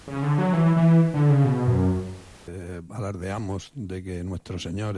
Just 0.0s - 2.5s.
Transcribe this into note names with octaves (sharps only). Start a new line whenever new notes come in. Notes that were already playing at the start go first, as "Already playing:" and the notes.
C#3
D3
F#3
E3
E3
D3
C#3
B2
F#2